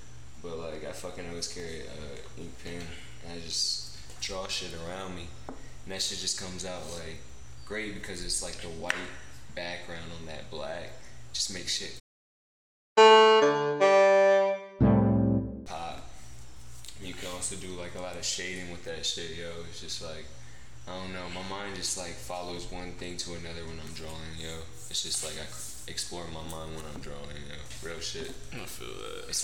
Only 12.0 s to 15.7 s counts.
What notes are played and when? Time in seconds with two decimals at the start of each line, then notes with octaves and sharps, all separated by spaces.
12.97 A3
13.41 D3
13.81 G3
14.80 C2 A2 C3 G3